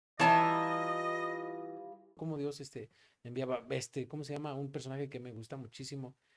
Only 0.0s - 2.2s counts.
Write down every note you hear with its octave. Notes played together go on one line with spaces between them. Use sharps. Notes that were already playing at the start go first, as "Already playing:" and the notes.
E3 G3 F4 C#5 D#5 E5 A5 A#5